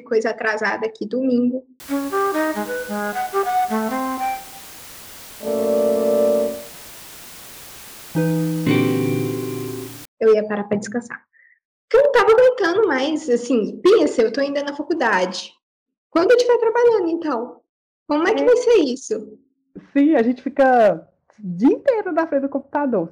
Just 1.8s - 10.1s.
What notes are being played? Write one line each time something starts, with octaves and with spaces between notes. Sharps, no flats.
C#4
G4
D#4
G#3
B4
G#3
F#5
G4
F#5
A3
C4
G5
F#2 A3 A#3 D5
E3 D#4 B4
A#2 D3 C4 F#4 G4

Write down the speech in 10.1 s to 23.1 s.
eu ia parar para descansar. Porque eu não estava aguentando mais, assim, pensa, eu estou ainda na faculdade. Quando eu estiver trabalhando, então, como é que é. vai ser isso? Sim, a gente fica o dia inteiro na frente do computador.